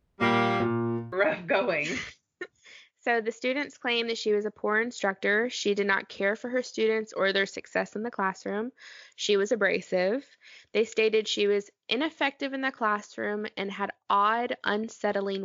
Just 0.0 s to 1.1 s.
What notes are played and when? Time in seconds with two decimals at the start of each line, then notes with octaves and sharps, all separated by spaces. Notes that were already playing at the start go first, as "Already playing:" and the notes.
0.21 A#2 G3 A#3
0.60 A#2